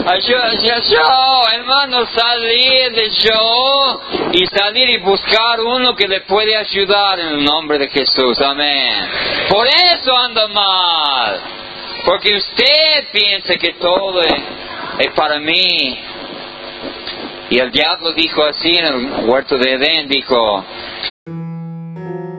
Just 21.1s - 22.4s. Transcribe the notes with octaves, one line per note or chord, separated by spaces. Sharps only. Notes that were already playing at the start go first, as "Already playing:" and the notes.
E3
F#3
F3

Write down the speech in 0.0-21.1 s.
yo, yo, yo, hermano, salir de yo y salir y buscar uno que le puede ayudar en el nombre de Jesús, amén. Por eso anda mal, porque usted piensa que todo es, para mí. Y el diablo dijo así en el huerto de Edén, dijo